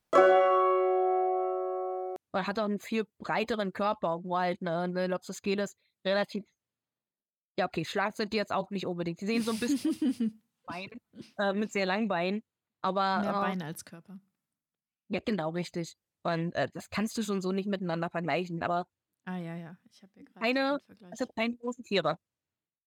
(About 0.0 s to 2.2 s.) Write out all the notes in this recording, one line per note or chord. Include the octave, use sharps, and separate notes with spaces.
F#4 C#5 E5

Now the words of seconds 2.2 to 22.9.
Und hat auch einen viel breiteren Körper, wo halt eine, eine Lopsosceles relativ ja, okay, Schlag sind die jetzt auch nicht unbedingt. Die sehen so ein bisschen Bein, äh, mit sehr langen Beinen. Aber, Mehr äh, Beine als Körper. Ja, genau, richtig. Und äh, das kannst du schon so nicht miteinander vergleichen. Aber ah, ja, ja. Ich habe hier gerade keine, also keine großen Tiere.